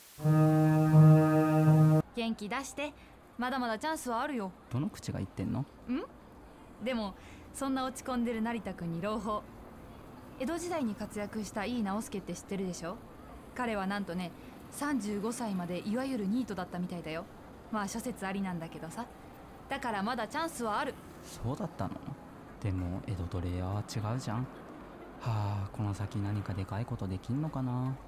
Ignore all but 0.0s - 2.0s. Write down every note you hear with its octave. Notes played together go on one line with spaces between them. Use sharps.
D#3
D#3
D#3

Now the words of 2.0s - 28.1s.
元気出してまだまだチャンスはあるよ。どの口が言ってんの？でもそんな落ち込んでる成田君に朗報。江戸時代に活躍した井伊直弼って知ってるでしょ？彼はなんとね 35歳までいわゆるニートだったみたいだよ。まあ諸説ありなんだけどさ。だからまだチャンスはある。そうだったの？でも江戸とレアは違うじゃんはあこの先何かでかいことできんのかな？